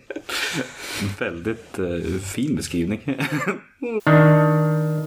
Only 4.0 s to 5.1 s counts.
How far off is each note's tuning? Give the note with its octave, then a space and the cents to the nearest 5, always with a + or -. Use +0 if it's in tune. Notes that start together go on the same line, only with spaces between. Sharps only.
D#3 +10 D4 +15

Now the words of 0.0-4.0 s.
Väldigt eh, fin beskrivning.